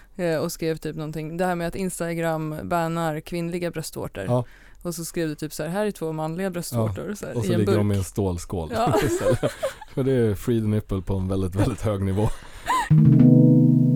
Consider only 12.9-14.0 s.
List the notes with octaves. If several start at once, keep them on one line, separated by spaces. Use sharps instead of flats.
D#3
A3
C3
D#4
B3